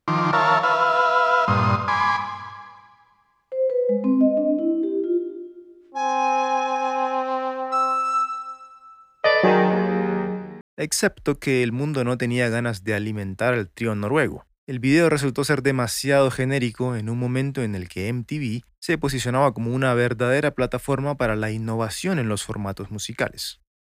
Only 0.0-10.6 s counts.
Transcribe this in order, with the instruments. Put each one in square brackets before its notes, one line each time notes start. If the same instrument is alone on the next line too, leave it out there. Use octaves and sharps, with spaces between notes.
[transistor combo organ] D#3 F3 C6 D6
A#4 C#5 E5 F5 A5
B4 E5 F5
G2 A#2 C6 D#6
G#5 B5 C6 D6
[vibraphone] C5
B4
G#3
C4
D#5
D4
E4
G4
F4
[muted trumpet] C4 [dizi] G#5
[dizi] E6
[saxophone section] A4 B4 D5 [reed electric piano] D#5
[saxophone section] D#3 [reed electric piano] F#3 G#4
[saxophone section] D#2